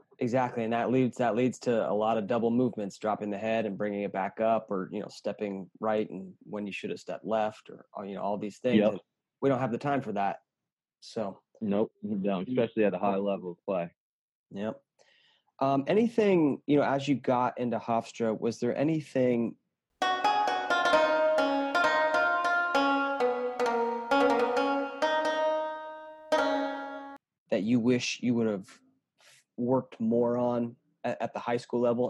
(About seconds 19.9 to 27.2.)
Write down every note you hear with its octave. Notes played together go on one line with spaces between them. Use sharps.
F#4
G#4
F#4
F4
F4
D#4
C#4
F4
D#4
F4
F4
C#4
B3
B3
A#3
C#4
B3
A#3
B3
C#4
D#4
D#4
D#4
C#4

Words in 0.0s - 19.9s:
Exactly, and that leads that leads to a lot of double movements, dropping the head and bringing it back up, or you know, stepping right and when you should have stepped left, or, or you know, all these things. Yep. We don't have the time for that. So nope, no, especially at a high level of play. Yep. Um, anything you know, as you got into Hofstra, was there anything